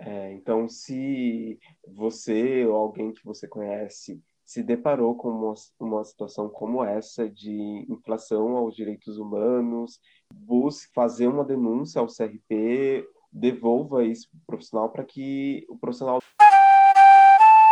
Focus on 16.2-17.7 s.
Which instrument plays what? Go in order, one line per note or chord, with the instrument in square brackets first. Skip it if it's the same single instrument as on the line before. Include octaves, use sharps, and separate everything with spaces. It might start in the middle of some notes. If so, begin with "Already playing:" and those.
[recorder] G#5
G5
G5
A5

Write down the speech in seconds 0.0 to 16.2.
É, então, se você ou alguém que você conhece se deparou com uma, uma situação como essa de inflação aos direitos humanos, busque fazer uma denúncia ao CRP, devolva isso para o profissional para que o profissional